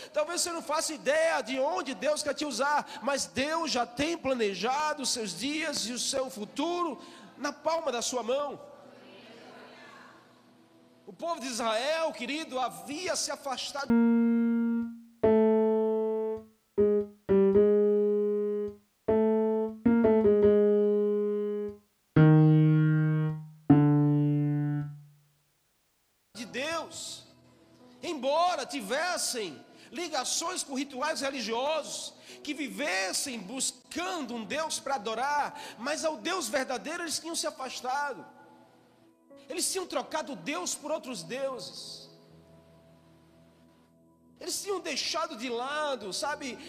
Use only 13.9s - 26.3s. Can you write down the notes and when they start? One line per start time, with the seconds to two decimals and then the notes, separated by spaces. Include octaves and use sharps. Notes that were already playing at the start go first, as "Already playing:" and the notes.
Already playing: A#3
15.23 A3
16.78 G#3
17.29 G3
17.55 G#3
19.08 A3
19.86 A#3
20.04 A3
20.24 G#3
20.43 G#3
22.16 D#3
23.70 D3